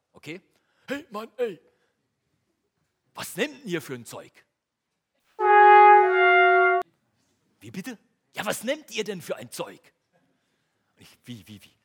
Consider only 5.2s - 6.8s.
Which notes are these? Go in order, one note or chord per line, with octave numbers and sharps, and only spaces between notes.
F#4 G#4
F5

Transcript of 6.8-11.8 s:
Wie bitte? Ja, was nehmt ihr denn für ein Zeug? Ich, wie, wie, wie?